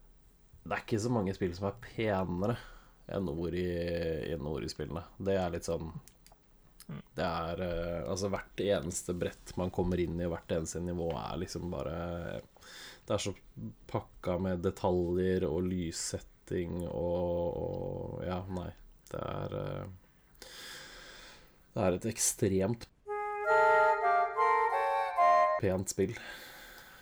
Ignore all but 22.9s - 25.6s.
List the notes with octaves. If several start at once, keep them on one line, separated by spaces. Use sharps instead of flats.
G#4
G#4 A4 D#5 F6
G4 F5
A4 A#4 C6
C#5 F#5 G5 A5
D#5 F5 C6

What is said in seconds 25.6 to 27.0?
pent spill.